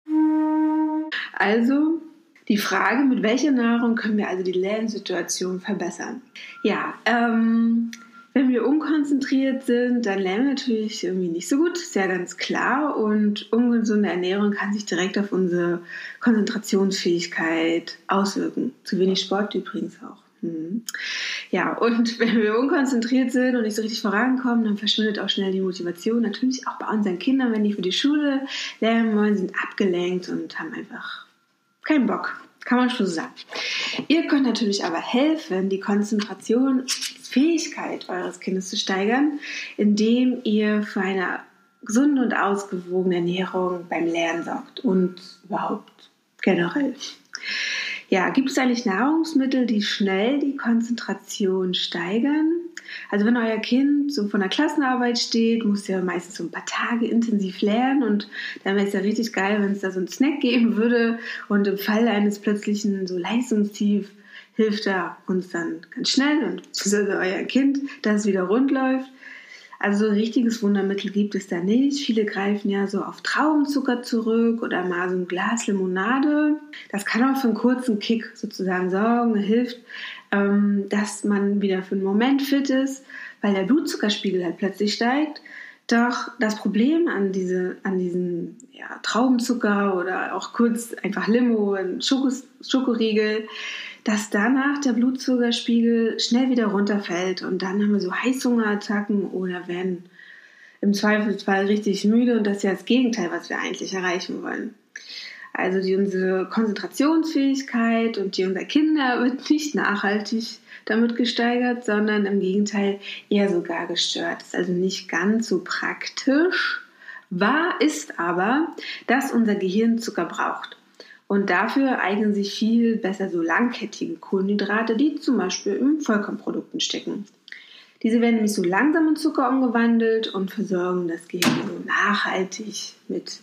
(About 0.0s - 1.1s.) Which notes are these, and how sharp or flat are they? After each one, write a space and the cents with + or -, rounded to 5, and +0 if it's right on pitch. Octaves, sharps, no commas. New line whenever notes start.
D#4 -5